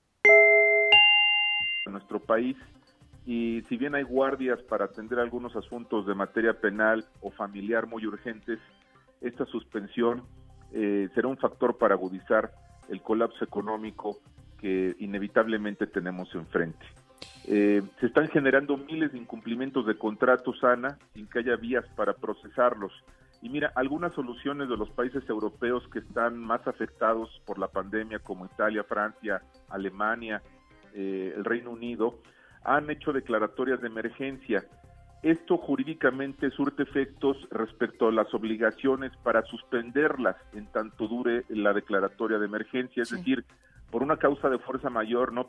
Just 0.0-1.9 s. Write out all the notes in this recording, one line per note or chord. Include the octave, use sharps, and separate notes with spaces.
G#4 E5 C7
G#5 F7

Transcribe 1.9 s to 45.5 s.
en nuestro país y si bien hay guardias para atender algunos asuntos de materia penal o familiar muy urgentes, esta suspensión eh, será un factor para agudizar el colapso económico que inevitablemente tenemos enfrente. Eh, se están generando miles de incumplimientos de contratos, Ana, sin que haya vías para procesarlos. Y mira, algunas soluciones de los países europeos que están más afectados por la pandemia, como Italia, Francia, Alemania, eh, el Reino Unido, han hecho declaratorias de emergencia. Esto jurídicamente surte efectos respecto a las obligaciones para suspenderlas en tanto dure la declaratoria de emergencia, es decir, por una causa de fuerza mayor no